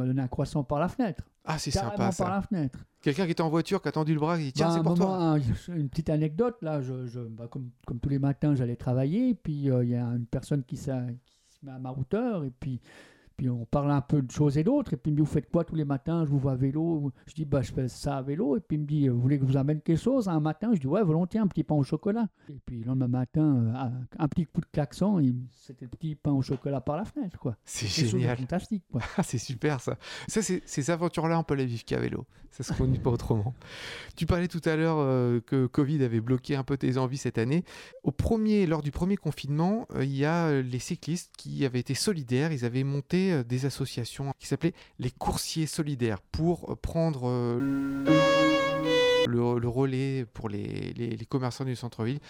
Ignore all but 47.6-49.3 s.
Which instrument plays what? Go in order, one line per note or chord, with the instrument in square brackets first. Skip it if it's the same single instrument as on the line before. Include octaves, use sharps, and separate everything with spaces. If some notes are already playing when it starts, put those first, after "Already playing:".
Already playing: [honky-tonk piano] C#3
[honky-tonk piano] D#3 [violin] C#5
[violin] B4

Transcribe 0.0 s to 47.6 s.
donné un croissant par la fenêtre. Ah, c'est sympa par ça. la fenêtre. Quelqu'un qui était en voiture, qui a tendu le bras, qui dit Tiens, Bah, c'est un pour moment, toi. un- une petite anecdote, là, je, je- bah, comme, comme tous les matins, j'allais travailler, puis euh, il y a une personne qui, qui se met à ma hauteur, et puis, puis on parle un peu de choses et d'autres, et puis il me dit, vous faites quoi tous les matins? Je vous vois à vélo. Je dis, bah, je fais ça à vélo, et puis il me dit, vous voulez que je vous amène quelque chose un matin? Je dis, ouais, volontiers, un petit pain au chocolat. Et puis le lendemain matin, euh, un, petit coup de klaxon, c'était le petit pain au chocolat par la fenêtre, quoi. C'est génial. fantastique, quoi. Ah, c'est super ça. Ça, c'est ces aventures-là, on peut les vivre qu'à vélo. Ça se conduit pas autrement. Tu parlais tout à l'heure euh, que Covid avait bloqué un peu tes envies cette année. Au premier, lors du premier confinement, euh, il y a les cyclistes qui avaient été solidaires. Ils avaient monté euh, des associations qui s'appelaient les coursiers solidaires pour euh, prendre euh,